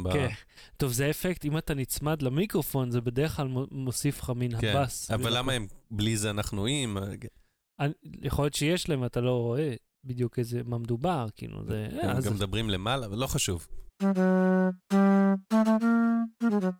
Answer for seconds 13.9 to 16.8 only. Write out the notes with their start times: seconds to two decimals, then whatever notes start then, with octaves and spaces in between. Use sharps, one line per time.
14.00 G3
14.15 F#3
14.91 G3
15.51 A3
15.66 A3
15.81 A#3
16.41 A#3
16.51 G#3
16.61 F#3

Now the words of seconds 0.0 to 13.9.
ב- כן. טוב, זה אפקט, אם אתה נצמד למיקרופון, זה בדרך כלל מו- מוסיף לך מן כן. הבס. אבל למה הם, בלי זה אנחנו איים? אני- יכול להיות שיש להם, אתה לא רואה בדיוק איזה, מה מדובר, כאילו, זה... הם אז- גם מדברים למעלה, אבל לא חשוב.